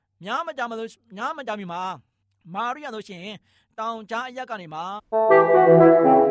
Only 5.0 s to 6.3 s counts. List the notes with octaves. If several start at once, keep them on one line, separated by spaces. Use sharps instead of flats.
A3
E3 G4
E3
F#4
E3
E4
E3
C#3 C4